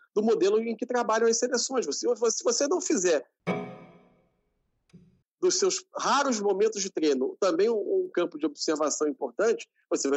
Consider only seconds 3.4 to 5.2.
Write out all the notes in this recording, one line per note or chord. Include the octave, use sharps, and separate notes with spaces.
F3 G3 G#3 B3 D4 E4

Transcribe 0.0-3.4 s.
do, modelo em que trabalham as seleções. Você, se você não fizer